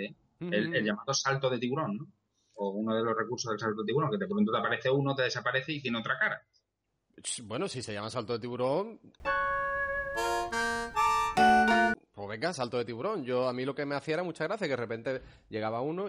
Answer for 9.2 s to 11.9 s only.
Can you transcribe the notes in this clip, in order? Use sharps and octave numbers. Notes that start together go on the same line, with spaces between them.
C#5 A5 C#6 F#6
F4 A#4
A#3 G6
A4 A5 A#5 D6
A3 D4 F#4 F#6
A#3 F4 A#4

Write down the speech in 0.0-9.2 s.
¿eh? el, llamado salto de tiburón, ¿no? O uno de los recursos del salto de tiburón, que de pronto te aparece uno, te desaparece y tiene otra cara. Bueno, si se llama salto de tiburón,